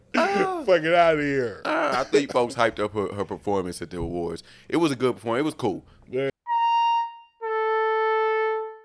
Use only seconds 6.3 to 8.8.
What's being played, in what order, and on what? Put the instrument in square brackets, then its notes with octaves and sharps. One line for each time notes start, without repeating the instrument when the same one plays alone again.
[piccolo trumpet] A#5
A4